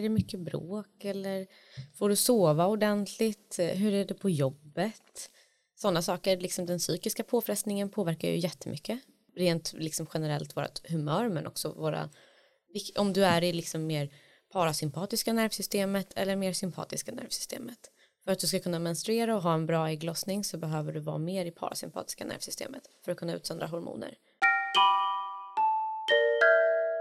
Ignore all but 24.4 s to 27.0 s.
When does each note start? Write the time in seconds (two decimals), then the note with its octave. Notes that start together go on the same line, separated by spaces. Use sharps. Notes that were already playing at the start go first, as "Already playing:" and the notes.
24.42 G5 F6 A#6 D7
24.75 G5 B5 D6 D#7 F#7 G7
25.57 A5
26.08 A#4 D5 A#6 G7
26.41 E5 F6 G6 G#6